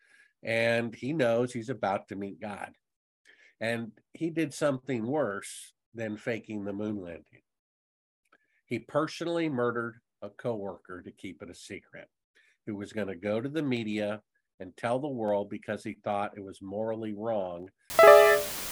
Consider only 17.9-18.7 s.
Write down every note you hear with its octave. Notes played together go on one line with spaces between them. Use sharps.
G#4 D5 E5